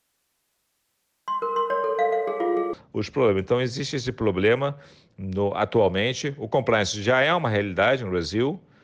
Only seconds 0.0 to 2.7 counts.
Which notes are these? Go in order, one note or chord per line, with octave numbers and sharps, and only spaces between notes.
C6
A#4
C6
C#5
A4
F5
F5
G#4
F4
G#4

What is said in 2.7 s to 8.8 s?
os problemas. Então, existe esse problema no, atualmente. O compliance já é uma realidade no Brasil.